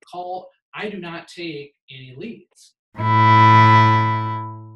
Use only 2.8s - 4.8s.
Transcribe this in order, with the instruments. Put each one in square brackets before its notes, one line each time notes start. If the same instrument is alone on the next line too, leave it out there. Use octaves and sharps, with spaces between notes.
[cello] A2 E4